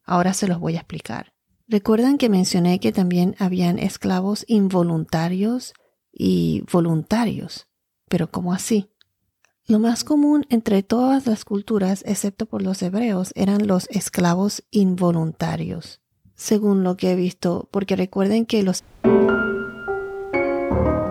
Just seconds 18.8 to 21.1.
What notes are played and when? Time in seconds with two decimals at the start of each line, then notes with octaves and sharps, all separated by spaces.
19.04 C3 G3 A3 B3
19.29 F6
19.88 G4
20.33 C#4 F4 C#7
20.71 D#1 F#2 C5
20.85 D#4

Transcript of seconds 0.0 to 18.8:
ahora se los voy a explicar. Recuerdan que mencioné que también habían esclavos involuntarios y voluntarios, pero ¿cómo así? Lo más común entre todas las culturas, excepto por los hebreos, eran los esclavos involuntarios, según lo que he visto, porque recuerden que los